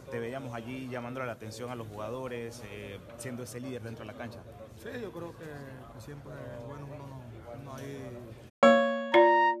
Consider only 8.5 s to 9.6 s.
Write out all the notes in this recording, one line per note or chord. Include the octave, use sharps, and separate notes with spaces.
A#3 C#5
F4 D5 A#5